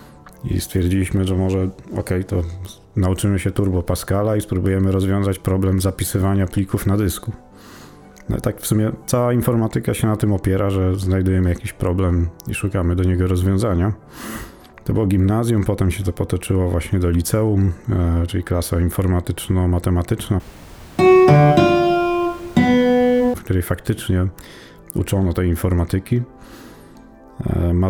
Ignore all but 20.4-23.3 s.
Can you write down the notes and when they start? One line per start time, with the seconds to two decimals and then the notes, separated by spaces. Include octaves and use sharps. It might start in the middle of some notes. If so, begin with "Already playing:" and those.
20.99 F#4
21.28 D3
21.57 F4
22.57 B3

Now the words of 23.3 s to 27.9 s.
w której faktycznie uczono tej informatyki. E,